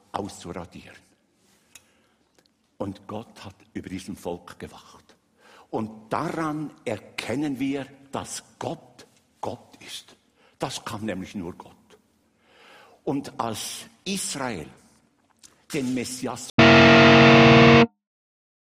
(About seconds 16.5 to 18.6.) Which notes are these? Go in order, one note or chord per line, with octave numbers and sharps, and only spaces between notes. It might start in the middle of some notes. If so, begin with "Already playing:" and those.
A#3 E4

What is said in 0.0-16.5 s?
auszuradieren. Und Gott hat über diesem Volk gewacht. Und daran erkennen wir, dass Gott Gott ist. Das kann nämlich nur Gott. Und als Israel den Messias